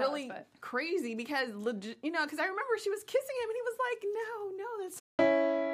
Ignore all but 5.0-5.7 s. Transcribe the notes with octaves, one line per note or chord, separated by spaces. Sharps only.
C#4 E4